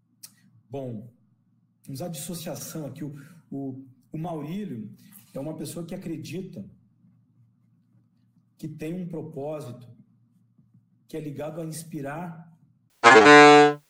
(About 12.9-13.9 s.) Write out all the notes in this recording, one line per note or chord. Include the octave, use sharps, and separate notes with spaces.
A#2
C3
A2
G#2
D3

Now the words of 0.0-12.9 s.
Bom, vamos a dissociação aqui. O, o, o Maurílio é uma pessoa que acredita que tem um propósito que é ligado a inspirar